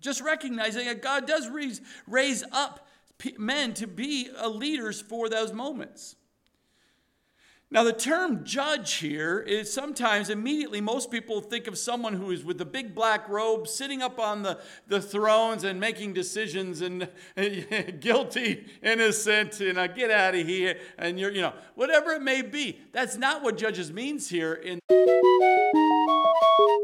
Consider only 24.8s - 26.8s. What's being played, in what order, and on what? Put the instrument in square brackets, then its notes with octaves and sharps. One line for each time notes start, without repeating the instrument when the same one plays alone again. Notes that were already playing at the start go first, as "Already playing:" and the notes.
[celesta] F#4 [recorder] D#5
[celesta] B4 [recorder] E5
[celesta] F#4 [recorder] B5
[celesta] D#5 [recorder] F#5
[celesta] G#4
[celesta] D#4 [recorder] A#5
[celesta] F#5
[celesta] E5 [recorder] C#6
[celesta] E5
[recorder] B5
[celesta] E5 [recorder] C#6
[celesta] G#4
[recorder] A#5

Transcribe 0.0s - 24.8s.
Just recognizing that God does raise, raise up men to be uh, leaders for those moments. Now, the term judge here is sometimes immediately most people think of someone who is with the big black robe sitting up on the, the thrones and making decisions and guilty, innocent, and I get out of here, and you're, you know, whatever it may be. That's not what judges means here in